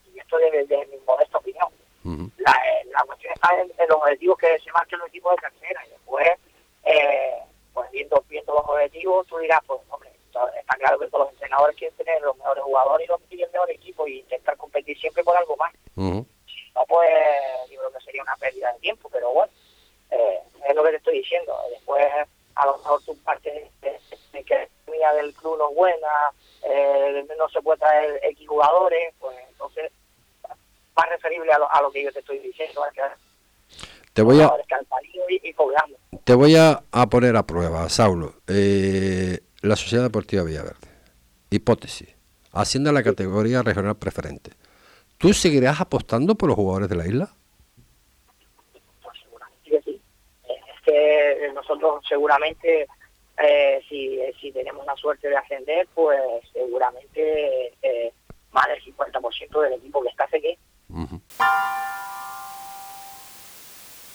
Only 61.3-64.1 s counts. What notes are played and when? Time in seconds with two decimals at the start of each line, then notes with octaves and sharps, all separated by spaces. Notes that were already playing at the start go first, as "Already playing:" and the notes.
61.40 G5 B5 C6 D6 F6 A6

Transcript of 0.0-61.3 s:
y esto desde mi modesta opinión la, la, cuestión está en, los objetivos que se marquen los equipos de tercera y después, eh, pues viendo, viendo los objetivos, tú dirás, pues hombre, está claro que todos los entrenadores quieren tener los mejores jugadores y los el mejor equipo y intentar competir siempre por algo más. Si no, pues yo creo que sería una pérdida de tiempo, pero bueno, eh, es lo que te estoy diciendo. Después, a lo mejor tu parte de, que la economía del club no es buena, eh, no se puede traer X jugadores, pues entonces más referible a lo, a lo que yo te estoy diciendo. Te voy a, te voy a, poner a prueba, Saulo. Eh, la Sociedad Deportiva Villaverde. Hipótesis. Haciendo la categoría regional preferente. ¿Tú seguirás apostando por los jugadores de la isla? Pues seguramente sí. Es que nosotros seguramente, eh, si, si tenemos la suerte de ascender, pues seguramente eh, más del 50% del equipo que está aquí